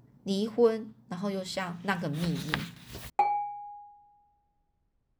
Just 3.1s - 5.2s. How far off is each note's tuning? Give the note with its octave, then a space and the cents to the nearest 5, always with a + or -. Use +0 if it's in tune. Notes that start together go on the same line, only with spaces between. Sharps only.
G#5 -20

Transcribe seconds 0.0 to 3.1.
离婚，然后又像那个秘密。